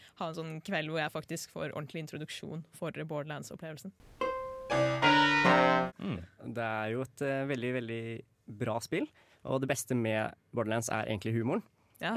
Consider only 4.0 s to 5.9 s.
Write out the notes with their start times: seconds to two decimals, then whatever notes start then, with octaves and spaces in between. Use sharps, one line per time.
4.21 C5
4.70 C2 D5 G#5
5.02 D3 A#4 B4 C#5 D#5 A#5
5.45 C3 F3 D4 C5